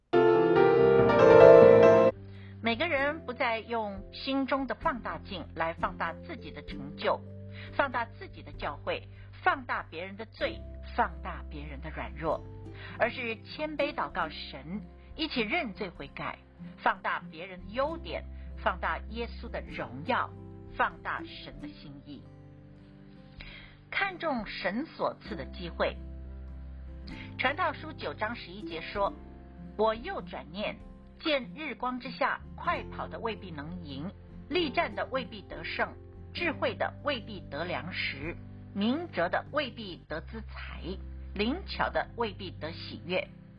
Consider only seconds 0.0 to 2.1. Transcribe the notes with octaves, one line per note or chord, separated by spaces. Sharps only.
C3 F4 A4
E3
C3 G4 A#4
C2
A#1
A#4 D5
E3 A4 C5
A#4 D5
E3 C5 E5
A2
F3 C5 E5